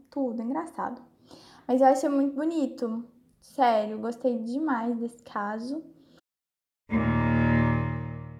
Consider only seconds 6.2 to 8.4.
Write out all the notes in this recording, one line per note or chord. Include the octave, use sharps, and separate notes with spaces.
D#2 A#2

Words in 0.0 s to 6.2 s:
Tudo, é engraçado. Mas eu achei muito bonito. Sério, gostei demais desse caso.